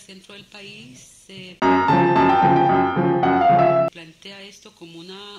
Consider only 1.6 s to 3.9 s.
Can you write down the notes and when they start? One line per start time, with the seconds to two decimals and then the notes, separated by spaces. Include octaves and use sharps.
1.62 F#2 A#5
1.88 C#3 F3 A5
2.16 F#2 A5
2.29 G5
2.42 C#3 F3 G5
2.56 G5
2.69 F#2
2.96 C#3 F3
3.23 F#2 F#5
3.41 F5
3.49 C#3 F3
3.59 E5